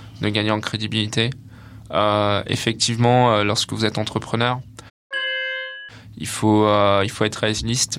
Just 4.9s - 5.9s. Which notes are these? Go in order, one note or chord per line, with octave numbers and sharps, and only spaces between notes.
C5 G#6 F#7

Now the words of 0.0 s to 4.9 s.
de gagner en crédibilité. Euh, effectivement, lorsque vous êtes entrepreneur,